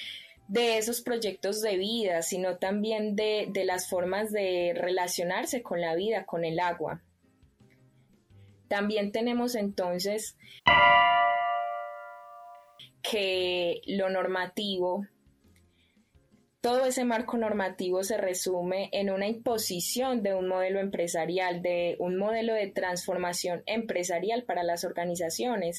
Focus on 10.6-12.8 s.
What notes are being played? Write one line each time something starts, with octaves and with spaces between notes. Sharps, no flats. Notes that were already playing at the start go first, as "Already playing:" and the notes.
D5 F5 B5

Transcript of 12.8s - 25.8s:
que lo normativo, todo ese marco normativo se resume en una imposición de un modelo empresarial, de un modelo de transformación empresarial para las organizaciones.